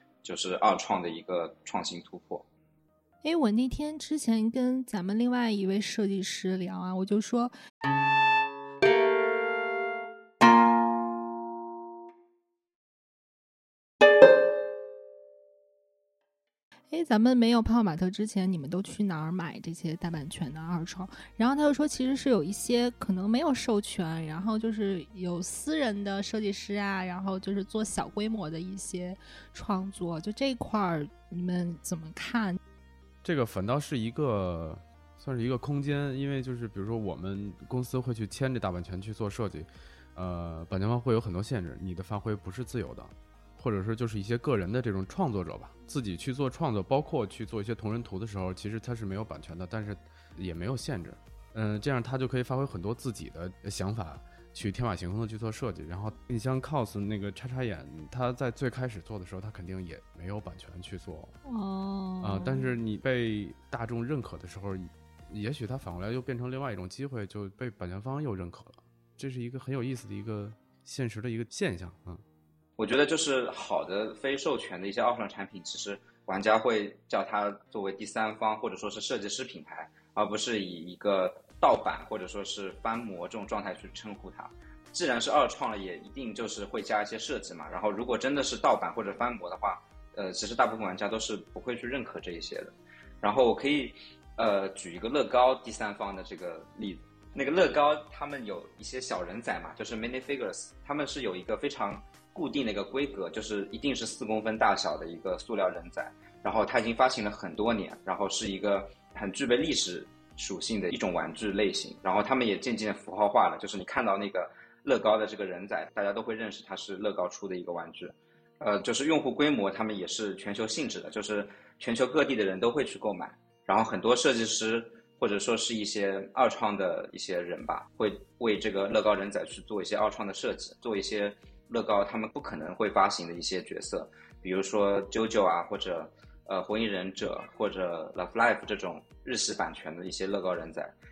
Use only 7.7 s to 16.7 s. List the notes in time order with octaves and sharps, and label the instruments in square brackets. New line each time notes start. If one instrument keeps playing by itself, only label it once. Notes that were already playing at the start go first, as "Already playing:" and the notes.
[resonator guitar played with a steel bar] C#3 [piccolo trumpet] A5
[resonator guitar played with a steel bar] A3 A#3 [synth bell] G4 [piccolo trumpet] F5
[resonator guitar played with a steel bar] A#3 F4 G#5
[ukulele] G#4 D5
[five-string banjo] C5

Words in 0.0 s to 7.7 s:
就是二创的一个创新突破。哎，我那天之前跟咱们另外一位设计师聊啊，我就说，